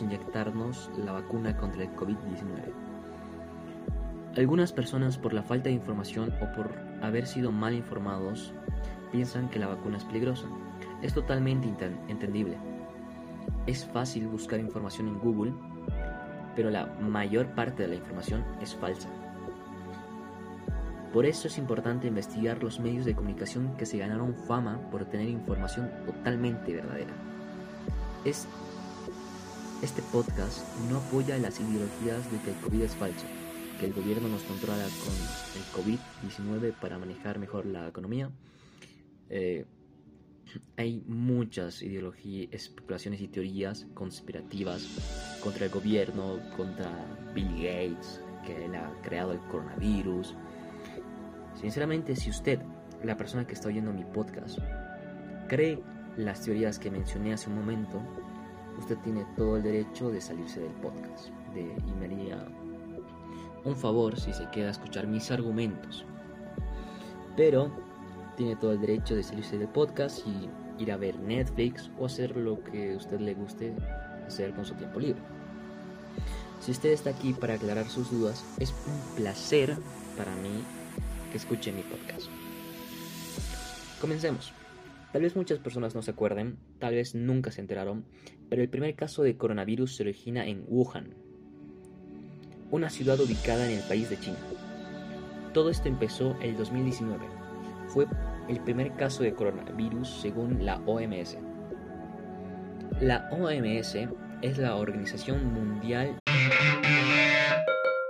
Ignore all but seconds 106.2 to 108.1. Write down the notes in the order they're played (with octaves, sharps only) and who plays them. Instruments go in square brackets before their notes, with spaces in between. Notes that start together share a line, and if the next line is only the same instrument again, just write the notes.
[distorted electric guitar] D3
[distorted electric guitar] C3 [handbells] C5
[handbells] C5
[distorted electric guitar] D3
[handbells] D4
[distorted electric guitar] D3 [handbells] D4
[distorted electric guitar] C3 [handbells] C5
[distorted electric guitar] D3
[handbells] D#5
D#5
D#5
C5
C5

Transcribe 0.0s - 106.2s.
inyectarnos la vacuna contra el COVID-19. Algunas personas por la falta de información o por haber sido mal informados piensan que la vacuna es peligrosa. Es totalmente entendible. Es fácil buscar información en Google, pero la mayor parte de la información es falsa. Por eso es importante investigar los medios de comunicación que se ganaron fama por tener información totalmente verdadera. Es este podcast no apoya las ideologías de que el COVID es falso, que el gobierno nos controla con el COVID-19 para manejar mejor la economía. Eh, hay muchas ideologías, especulaciones y teorías conspirativas contra el gobierno, contra Bill Gates, que él ha creado el coronavirus, Sinceramente, si usted, la persona que está oyendo mi podcast, cree las teorías que mencioné hace un momento, usted tiene todo el derecho de salirse del podcast. De, y me haría un favor si se queda a escuchar mis argumentos. Pero tiene todo el derecho de salirse del podcast y ir a ver Netflix o hacer lo que a usted le guste hacer con su tiempo libre. Si usted está aquí para aclarar sus dudas, es un placer para mí que escuche mi podcast. Comencemos. Tal vez muchas personas no se acuerden, tal vez nunca se enteraron, pero el primer caso de coronavirus se origina en Wuhan, una ciudad ubicada en el país de China. Todo esto empezó el 2019. Fue el primer caso de coronavirus según la OMS. La OMS es la Organización Mundial